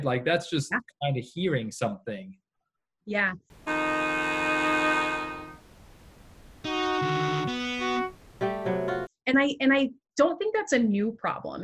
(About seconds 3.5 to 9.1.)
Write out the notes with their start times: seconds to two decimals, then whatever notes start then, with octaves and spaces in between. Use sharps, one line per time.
3.67 F2 D#3 D#4
6.65 D#4 F#4
7.02 D3 D#3
7.47 B3
7.79 F#4
8.41 G3 A3 G4 G5
8.65 C3 F#3 B3
8.88 F4 F#4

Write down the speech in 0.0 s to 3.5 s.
Like that's just yeah. kind of hearing something. Yeah.